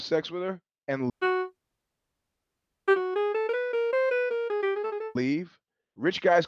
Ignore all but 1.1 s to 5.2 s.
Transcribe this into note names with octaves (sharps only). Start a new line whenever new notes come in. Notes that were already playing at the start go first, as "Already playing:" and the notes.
F#4
G4
F#4
G#4
A4
A#4
B4
A#4
C5
B4
A#4
G#4
G4
G#4
A4
G#4
A4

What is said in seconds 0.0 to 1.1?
sex with her and